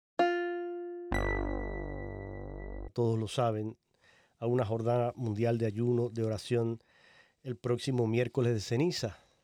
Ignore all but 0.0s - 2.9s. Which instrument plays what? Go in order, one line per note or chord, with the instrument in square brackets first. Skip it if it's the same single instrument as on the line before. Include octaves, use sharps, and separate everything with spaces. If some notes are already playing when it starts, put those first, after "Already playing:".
[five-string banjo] F4
[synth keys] G1 B6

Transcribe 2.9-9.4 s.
todos lo saben, a una jornada mundial de ayuno, de oración, el próximo miércoles de ceniza.